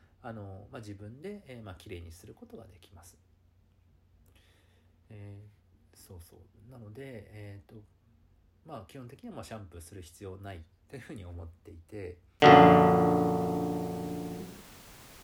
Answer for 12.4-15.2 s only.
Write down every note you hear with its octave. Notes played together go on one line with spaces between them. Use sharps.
A#1 F#2 D3